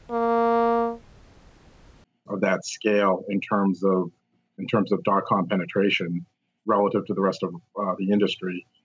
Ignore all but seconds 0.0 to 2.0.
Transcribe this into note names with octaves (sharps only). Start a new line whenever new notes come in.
A#3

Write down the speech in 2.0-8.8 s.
of that scale in terms of in terms of dot com penetration relative to the rest of uh, the industry.